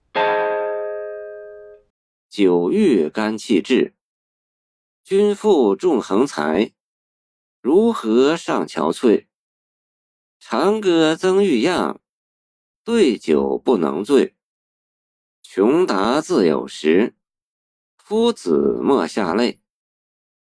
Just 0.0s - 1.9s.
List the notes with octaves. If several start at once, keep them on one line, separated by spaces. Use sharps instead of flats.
G#4 C5 D#5 A5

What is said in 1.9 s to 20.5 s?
久欲肝气滞。君负重横财，如何上憔悴？长歌增欲样，对酒不能醉。穷达自有时，夫子莫下泪。